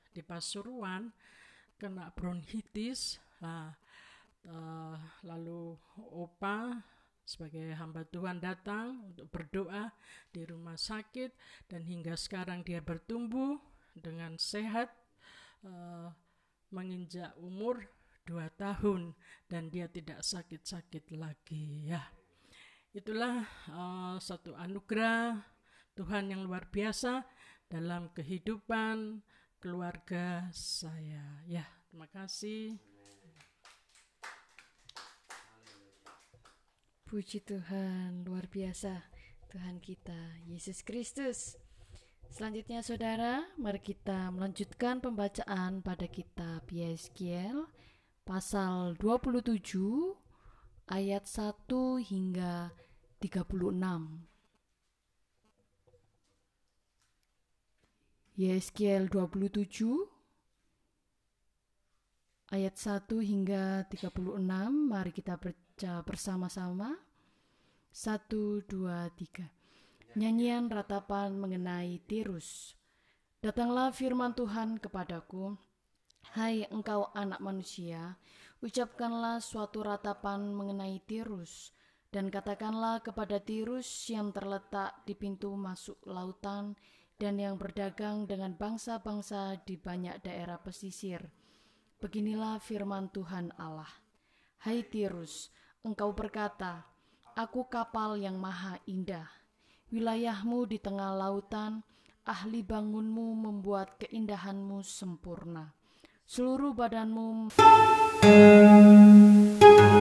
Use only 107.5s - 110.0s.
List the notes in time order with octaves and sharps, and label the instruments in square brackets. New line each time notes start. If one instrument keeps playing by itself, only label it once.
[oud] A4
G#3
G#4
G#2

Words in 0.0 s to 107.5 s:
di Pasuruan kena bronkitis nah, uh, lalu opa sebagai hamba Tuhan datang untuk berdoa di rumah sakit dan hingga sekarang dia bertumbuh dengan sehat uh, menginjak umur dua tahun dan dia tidak sakit-sakit lagi ya itulah uh, satu anugerah Tuhan yang luar biasa dalam kehidupan keluarga saya. Ya, terima kasih. Puji Tuhan, luar biasa Tuhan kita, Yesus Kristus. Selanjutnya saudara, mari kita melanjutkan pembacaan pada kitab Yeskiel pasal 27 ayat 1 hingga 36. Yeskiel 27 ayat 1 hingga 36 mari kita baca bersama-sama. 1 2 3 Nyanyian ratapan mengenai Tirus Datanglah firman Tuhan kepadaku Hai engkau anak manusia ucapkanlah suatu ratapan mengenai Tirus dan katakanlah kepada Tirus yang terletak di pintu masuk lautan dan yang berdagang dengan bangsa-bangsa di banyak daerah pesisir. Beginilah firman Tuhan Allah. Hai Tirus, engkau berkata, Aku kapal yang maha indah. Wilayahmu di tengah lautan, ahli bangunmu membuat keindahanmu sempurna. Seluruh badanmu